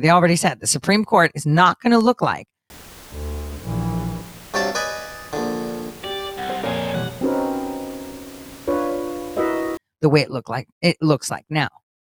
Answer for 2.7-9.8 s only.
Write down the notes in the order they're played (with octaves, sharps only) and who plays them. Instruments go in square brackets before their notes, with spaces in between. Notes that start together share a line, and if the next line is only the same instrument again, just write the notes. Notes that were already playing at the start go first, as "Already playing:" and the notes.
[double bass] D2
A#1 E3
[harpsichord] G2 C3 F#3 C#5 D5 A5
B4 D5 D#5 G#5 B5
A#1 D3
[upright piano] G4 [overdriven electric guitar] D5
[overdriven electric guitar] C2 [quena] F#5
[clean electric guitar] C5
[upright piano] F2 A#2 [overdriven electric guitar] G#4 A#4 [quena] C#5 [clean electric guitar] F5 G#5
[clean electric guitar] B2 E3 G3 [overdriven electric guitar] F#5
[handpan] C4 C#4 D#4 F#4 A#4 B4
D4 F4 B4 C#5
E4 F#4 A#4 B4 D#5 E5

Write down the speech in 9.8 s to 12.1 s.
the way it looked like it looks like now